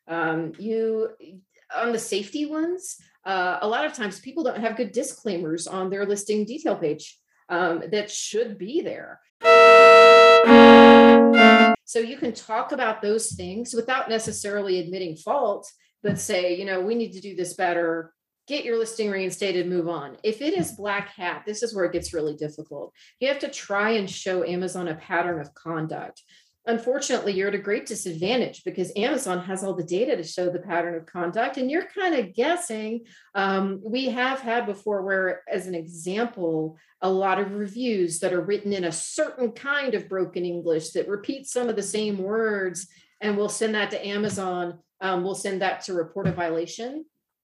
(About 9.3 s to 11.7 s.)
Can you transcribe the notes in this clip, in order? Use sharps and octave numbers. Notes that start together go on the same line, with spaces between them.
A#4 E5
A#3 C#4
A3 F5